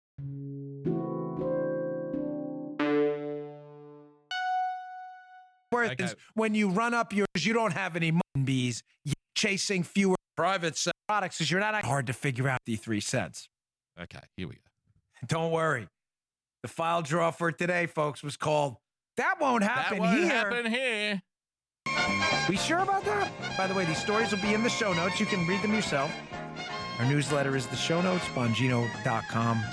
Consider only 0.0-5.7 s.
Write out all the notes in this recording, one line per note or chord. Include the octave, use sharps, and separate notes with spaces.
C#3
E3 A3 C4 E4 F#4
D4 F#4 C5
C4 D4
D3
F#5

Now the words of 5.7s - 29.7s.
worth okay. is when you run up yours, you don't have any mutton bees. You're chasing fewer private se- products because you're not hard to figure out the three cents. Okay, here we go. Don't worry. The file draw for today, folks, was called That Won't Happen Here. that won't Here. happen here. We sure about that? By the way, these stories will be in the show notes. You can read them yourself. Our newsletter is the show notes, bongino.com